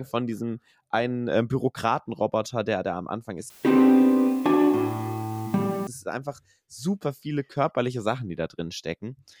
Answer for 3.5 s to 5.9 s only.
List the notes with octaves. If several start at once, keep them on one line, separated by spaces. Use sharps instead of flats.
B3 C4 D4 D#4 G4
D4 F#4 G#5
A2
G3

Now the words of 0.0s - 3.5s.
von diesem einen äh, Bürokratenroboter, der da am Anfang ist.